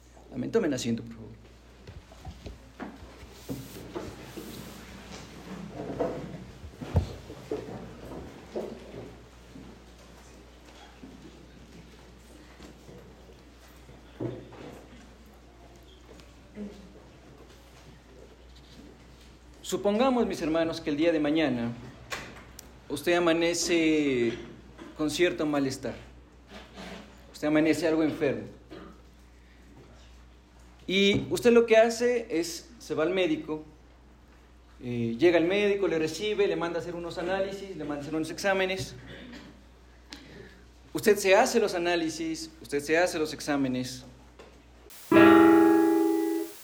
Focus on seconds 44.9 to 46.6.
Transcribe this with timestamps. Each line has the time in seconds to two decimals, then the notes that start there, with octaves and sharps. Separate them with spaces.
45.12 E4 G4 G#4 D#5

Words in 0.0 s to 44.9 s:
Amén. Tomen asiento, por favor. Supongamos, mis hermanos, que el día de mañana usted amanece con cierto malestar. Usted amanece algo enfermo. Y usted lo que hace es, se va al médico, eh, llega el médico, le recibe, le manda a hacer unos análisis, le manda a hacer unos exámenes. Usted se hace los análisis, usted se hace los exámenes